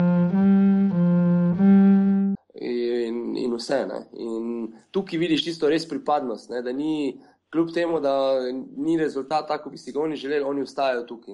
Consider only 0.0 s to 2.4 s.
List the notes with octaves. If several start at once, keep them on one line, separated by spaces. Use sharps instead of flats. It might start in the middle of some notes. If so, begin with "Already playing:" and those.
Already playing: F3
G3
F3
G3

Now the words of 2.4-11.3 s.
in, in vse. Ne? In tukaj vidiš tisto res pripadnost, ne? da ni, kljub temu, da ni rezultat tako, bi si ga oni želeli, oni ustajajo tukaj.